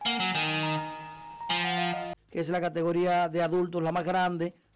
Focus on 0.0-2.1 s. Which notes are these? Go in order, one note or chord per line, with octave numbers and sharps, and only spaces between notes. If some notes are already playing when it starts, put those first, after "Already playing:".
G#5
A#3 F#5
F#3 G#5
D#3 G#5
G#5
A#5
A#5
A#5
F3 G#5
F#5
F5
D#5